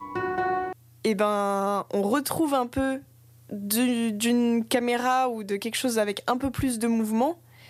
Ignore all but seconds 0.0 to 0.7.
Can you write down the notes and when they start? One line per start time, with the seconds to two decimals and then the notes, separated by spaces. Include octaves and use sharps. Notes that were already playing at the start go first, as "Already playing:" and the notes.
Already playing: B5 C#6
0.15 F#4
0.38 F#4 F#5